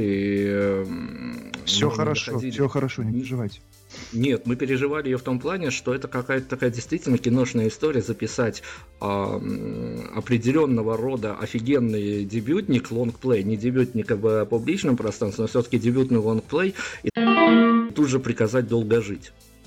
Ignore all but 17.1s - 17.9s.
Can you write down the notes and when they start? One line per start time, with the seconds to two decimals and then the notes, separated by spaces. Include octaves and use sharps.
17.17 A#3
17.27 G4
17.37 E4
17.47 A#3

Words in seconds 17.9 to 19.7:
тут же приказать долго жить.